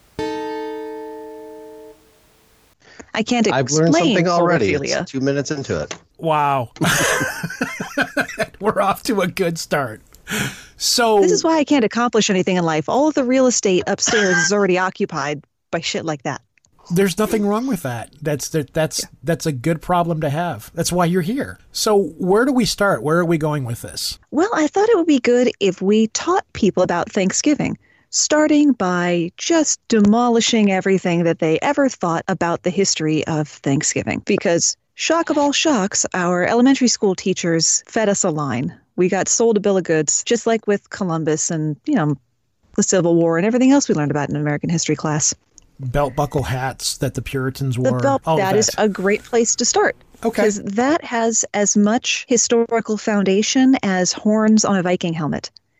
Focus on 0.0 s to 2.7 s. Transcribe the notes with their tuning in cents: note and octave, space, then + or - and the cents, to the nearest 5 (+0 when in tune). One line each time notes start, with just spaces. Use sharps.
D#4 +0 A4 +0